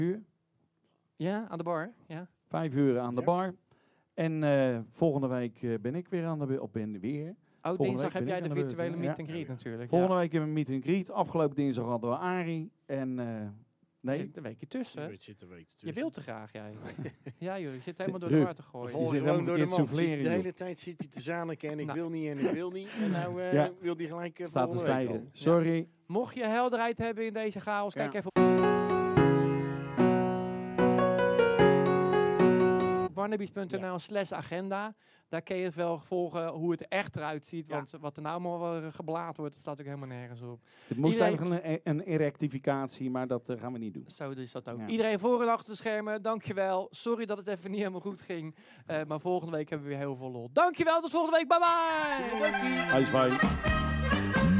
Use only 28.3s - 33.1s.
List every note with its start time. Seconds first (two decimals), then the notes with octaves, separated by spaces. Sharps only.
28.36 B2 F#3 F#4
28.58 F#4
28.63 G#4
28.90 F#4
29.17 C#3 E3 G#4
29.97 B2 F#3
30.78 F#3 B4
30.81 B2
30.98 C#5
31.18 B4
31.39 A#4
31.59 C#3 F#3 G#4
31.86 F#4
32.13 G#4
32.39 B2 F#3 F#4
32.60 F#4
32.80 F#4